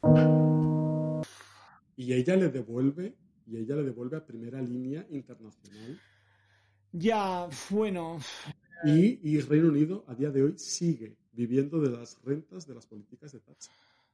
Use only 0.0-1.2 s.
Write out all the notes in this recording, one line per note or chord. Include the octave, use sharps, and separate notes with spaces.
D#3 B3 D#4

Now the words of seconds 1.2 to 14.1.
Y ella le devuelve, y ella le devuelve a primera línea internacional. Ya, bueno. Y, y, Reino Unido a día de hoy sigue viviendo de las rentas de las políticas de Thatcher.